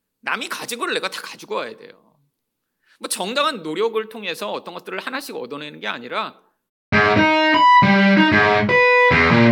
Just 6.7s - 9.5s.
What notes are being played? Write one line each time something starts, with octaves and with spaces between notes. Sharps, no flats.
G#2
D#4
B5
G3
D#4
G#2
B4
E2
A#2